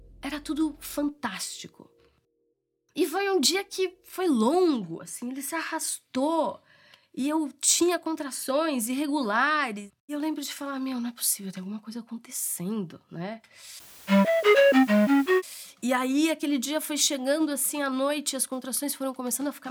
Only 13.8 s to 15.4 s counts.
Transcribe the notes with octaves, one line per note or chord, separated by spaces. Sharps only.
G3
E5
G#4
C#5
C4
G#3
C#4
F#4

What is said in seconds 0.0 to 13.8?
era tudo fantástico. E foi um dia que foi longo, assim, ele se arrastou. E eu tinha contrações irregulares. E eu lembro de falar: meu, não é possível, tem alguma coisa acontecendo, né?